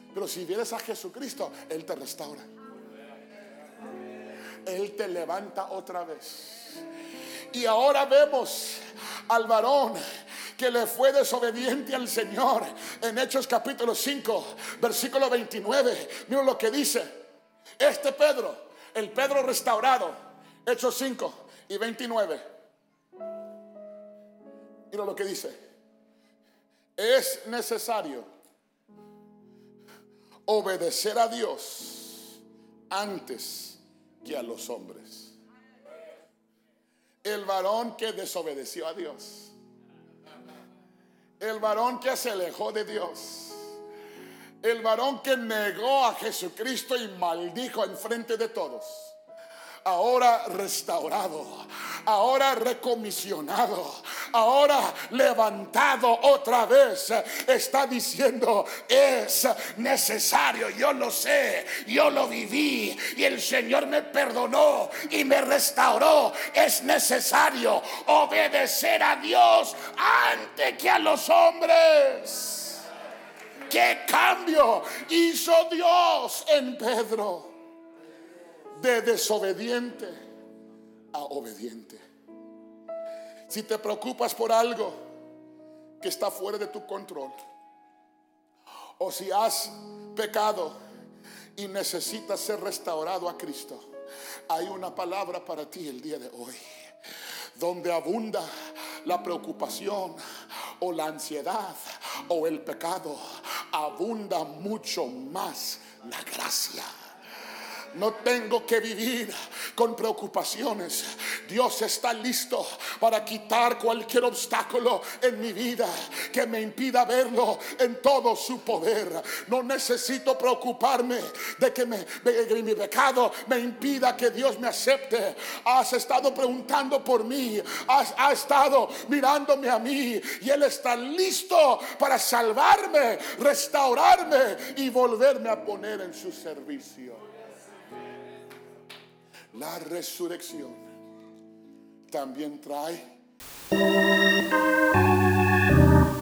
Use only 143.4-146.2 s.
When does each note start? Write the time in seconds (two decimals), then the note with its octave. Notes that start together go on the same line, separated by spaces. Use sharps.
143.72 G3 E4 A#5 A#6
144.52 D#4 C5
144.94 G2 F#4 G#5 A5
145.70 E2 C3 G3 D4 D#4